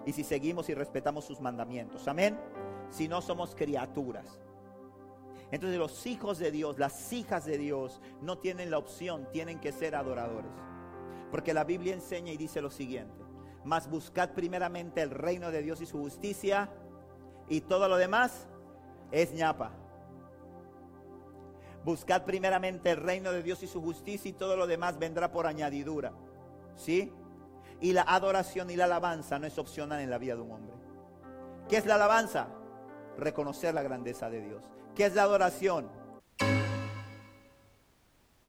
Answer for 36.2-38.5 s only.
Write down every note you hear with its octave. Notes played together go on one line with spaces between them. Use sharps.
G#2 C4 C#5 B5 C#7 E7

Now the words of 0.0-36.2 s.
y si seguimos y respetamos sus mandamientos. Amén. Si no somos criaturas. Entonces los hijos de Dios, las hijas de Dios, no tienen la opción, tienen que ser adoradores. Porque la Biblia enseña y dice lo siguiente. Mas buscad primeramente el reino de Dios y su justicia y todo lo demás es ñapa. Buscad primeramente el reino de Dios y su justicia y todo lo demás vendrá por añadidura. ¿Sí? Y la adoración y la alabanza no es opcional en la vida de un hombre. ¿Qué es la alabanza? Reconocer la grandeza de Dios. ¿Qué es la adoración?